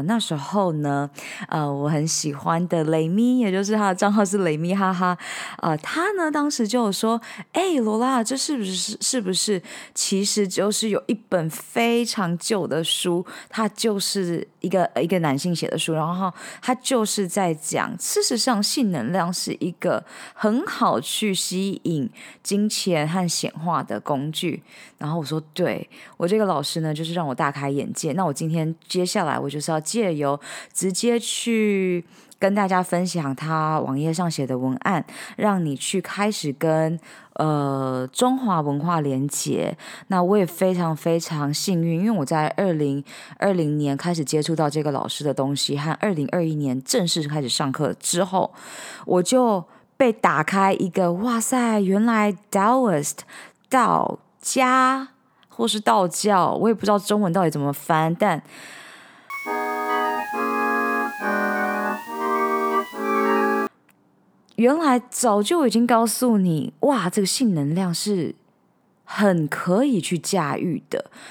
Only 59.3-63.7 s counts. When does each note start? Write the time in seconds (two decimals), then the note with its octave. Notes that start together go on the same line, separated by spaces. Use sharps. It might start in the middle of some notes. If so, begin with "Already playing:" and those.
Already playing: C#6
59.46 B3 D#4 G#4
59.89 B5
60.04 A#5
60.18 G#5
60.32 A#3 C#4 F4 G#4 G#5
61.19 G#3 B3 D4 F#4 G5
61.55 F#5
61.63 G5
61.73 G#5
61.84 A5
61.95 A#5
62.05 A#3 D#4 G4 A#5
62.20 C6
62.34 C#6
62.49 C#6
62.71 B5
62.92 A3 C#4 E4 G4
63.03 D6
63.14 C#6
63.25 A#5
63.35 G#5